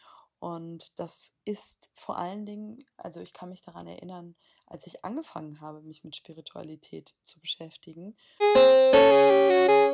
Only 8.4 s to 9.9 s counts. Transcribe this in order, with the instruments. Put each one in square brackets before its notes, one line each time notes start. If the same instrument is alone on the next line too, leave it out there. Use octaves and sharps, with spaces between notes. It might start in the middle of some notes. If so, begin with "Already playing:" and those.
Already playing: [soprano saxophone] G#4
[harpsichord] C4
[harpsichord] C#4 [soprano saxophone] A4
[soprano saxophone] G#4
G4
F#4
G#4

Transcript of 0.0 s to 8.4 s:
Und das ist vor allen Dingen, also ich kann mich daran erinnern, als ich angefangen habe, mich mit Spiritualität zu beschäftigen